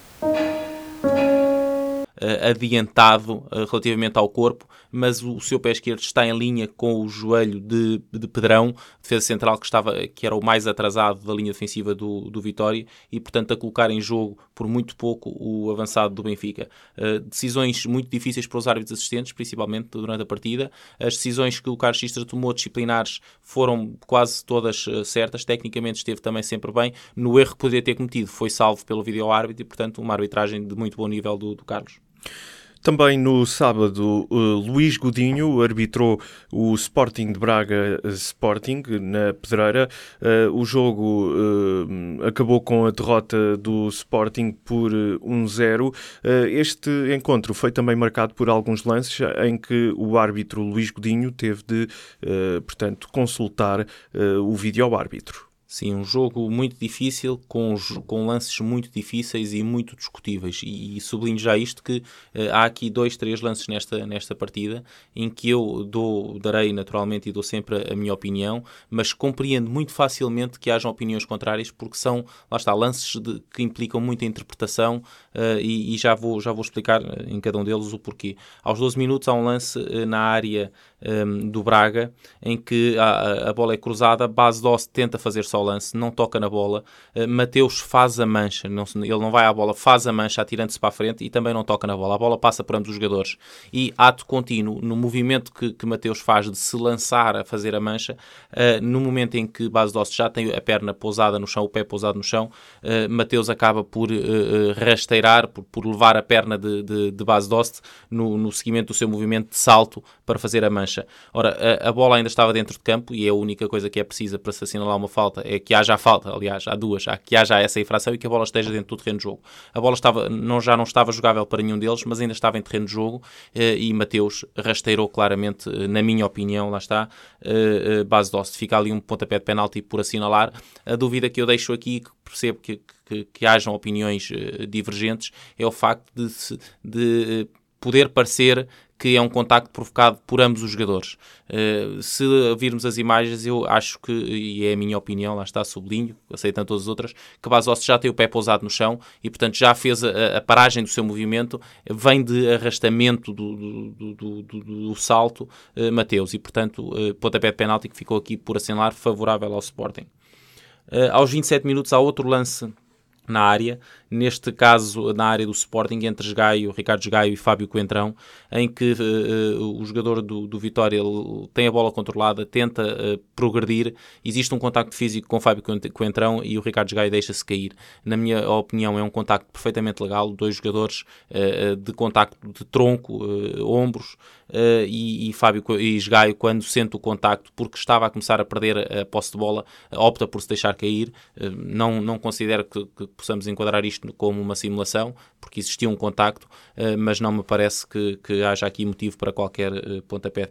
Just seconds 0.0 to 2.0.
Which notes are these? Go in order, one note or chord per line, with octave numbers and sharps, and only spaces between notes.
D#4
C#4